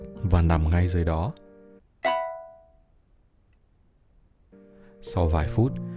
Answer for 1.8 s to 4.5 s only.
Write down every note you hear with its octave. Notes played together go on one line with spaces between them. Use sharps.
E5 F#5 A#5 B5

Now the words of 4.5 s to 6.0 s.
Sau vài phút,